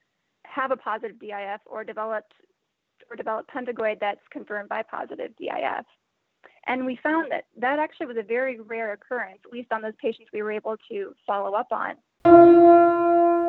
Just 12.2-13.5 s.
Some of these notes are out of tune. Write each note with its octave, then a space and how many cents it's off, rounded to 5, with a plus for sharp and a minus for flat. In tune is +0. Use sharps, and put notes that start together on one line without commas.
F4 -35